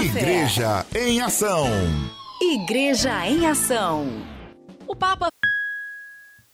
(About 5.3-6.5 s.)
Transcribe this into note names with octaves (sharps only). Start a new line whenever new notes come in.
G#6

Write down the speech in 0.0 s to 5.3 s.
Igreja fé. em Ação. Igreja em Ação. O Papa